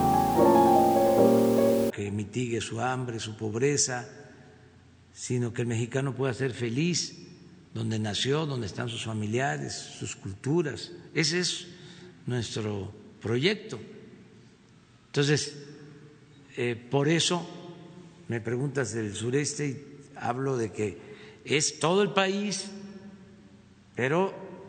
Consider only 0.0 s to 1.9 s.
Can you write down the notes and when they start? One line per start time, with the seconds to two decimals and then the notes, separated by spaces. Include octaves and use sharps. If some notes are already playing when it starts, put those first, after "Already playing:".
Already playing: E2 C#3 F#3 A3 G5
0.14 G#5
0.34 A2 F3 A#3 C#4 A#5
0.45 A5
0.55 G#5
0.65 G5
0.76 D#5
0.96 C#5
1.06 C5
1.16 A#2 G3 A#3 C#4
1.58 C#5
1.68 C#5